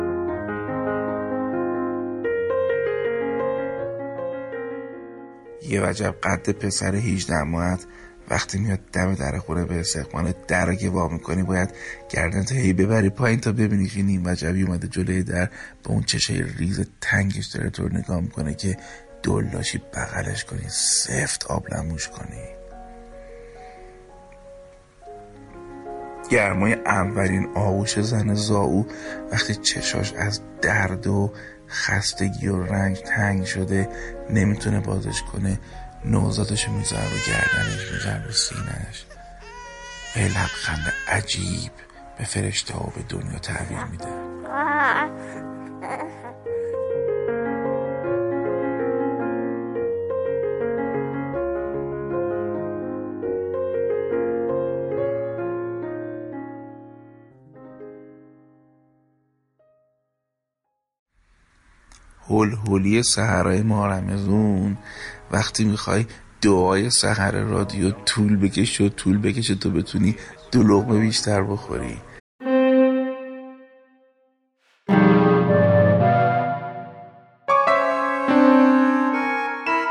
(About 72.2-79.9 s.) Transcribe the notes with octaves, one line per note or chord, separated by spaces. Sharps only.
C4
B1 F2 D#3 G3 G#4
G#2 D5
B2 F5
C#5 G#5 C#6 D6
C#4 C5 C#5 E5 E6 B6
C4 D4
A#4 G#5 C#6
E4 A#4 B5 E7